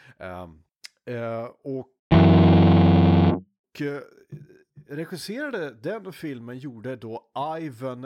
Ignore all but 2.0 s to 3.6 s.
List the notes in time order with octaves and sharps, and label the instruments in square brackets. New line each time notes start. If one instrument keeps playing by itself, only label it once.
[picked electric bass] F#2 E3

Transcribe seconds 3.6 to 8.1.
och eh, regisserade den filmen gjorde då Ivan